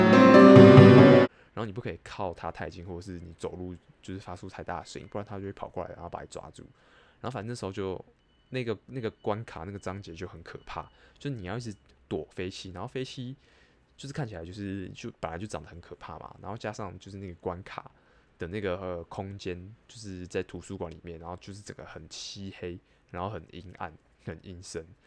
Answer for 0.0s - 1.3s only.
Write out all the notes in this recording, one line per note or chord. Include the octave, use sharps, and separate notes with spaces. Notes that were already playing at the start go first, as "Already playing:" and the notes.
Already playing: A2 F#3
C4
G3 D5
B2
B2
C#4